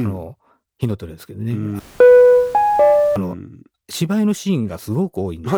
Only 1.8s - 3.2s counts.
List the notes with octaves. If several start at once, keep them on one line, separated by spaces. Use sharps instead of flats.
B4
G#5
D5